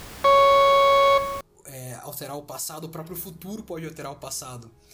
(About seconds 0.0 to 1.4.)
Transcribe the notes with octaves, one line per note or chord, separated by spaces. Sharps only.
C#5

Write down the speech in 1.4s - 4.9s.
é, alterar o passado, o próprio futuro pode alterar o passado.